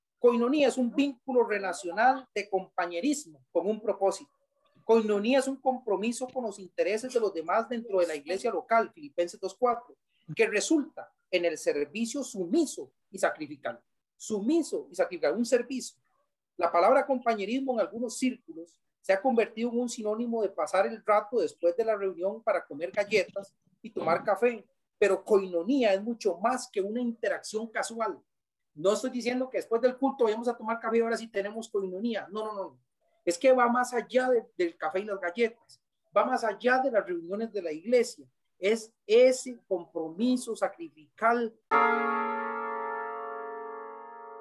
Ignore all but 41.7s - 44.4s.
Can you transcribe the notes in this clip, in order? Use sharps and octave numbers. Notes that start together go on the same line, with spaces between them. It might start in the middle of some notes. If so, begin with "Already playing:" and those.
A#3 C#4 G#4 A4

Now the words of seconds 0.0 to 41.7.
Coinonía es un vínculo relacional de compañerismo con un propósito. Coinonía es un compromiso con los intereses de los demás dentro de la iglesia local, Filipenses 2.4, que resulta en el servicio sumiso y sacrificial. Sumiso y sacrificial, un servicio. La palabra compañerismo en algunos círculos se ha convertido en un sinónimo de pasar el rato después de la reunión para comer galletas y tomar café, pero coinonía es mucho más que una interacción casual no estoy diciendo que después del culto vayamos a tomar café y ahora sí tenemos coinonía. No, no, no. Es que va más allá del café y las galletas. Va más allá de las reuniones de la iglesia. Es ese compromiso sacrificial